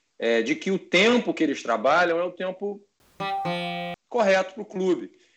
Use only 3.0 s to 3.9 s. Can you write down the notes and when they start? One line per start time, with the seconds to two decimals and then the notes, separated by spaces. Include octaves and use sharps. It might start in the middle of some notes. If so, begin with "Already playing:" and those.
3.20 G3
3.45 F3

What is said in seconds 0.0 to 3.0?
é, de que o tempo que eles trabalham é o tempo